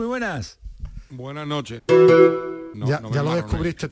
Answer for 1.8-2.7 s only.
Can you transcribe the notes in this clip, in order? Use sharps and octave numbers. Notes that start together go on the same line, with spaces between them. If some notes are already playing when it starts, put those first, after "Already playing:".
E3 F#4
E3
F#4